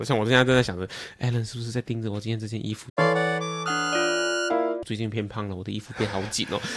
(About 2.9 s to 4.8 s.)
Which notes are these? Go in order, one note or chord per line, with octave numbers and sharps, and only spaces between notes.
E3 A4 C#5 D5 F5 C6
D5 F#5
D6
D4 F#5 D#6 F6 F#6
F4 D5
A#3 E4 F5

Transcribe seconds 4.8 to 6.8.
最近变胖了，我的衣服变好紧哦。